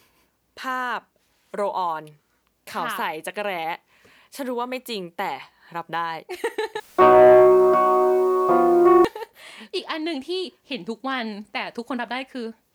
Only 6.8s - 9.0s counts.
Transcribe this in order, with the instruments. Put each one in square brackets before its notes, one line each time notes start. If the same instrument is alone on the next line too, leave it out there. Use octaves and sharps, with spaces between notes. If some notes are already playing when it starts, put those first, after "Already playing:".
[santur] F#3 B3 D#4 F#4
F#4
F3 B3 F4
F#4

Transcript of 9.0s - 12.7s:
อีกอันหนึ่งที่เห็นทุกวัน แต่ทุกคนรับได้คือ